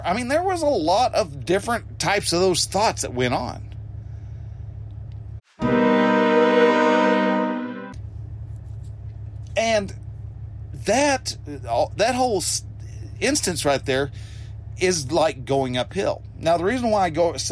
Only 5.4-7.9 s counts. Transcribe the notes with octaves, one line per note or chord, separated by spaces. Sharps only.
B2 G3 C4 D#4 A#4 B4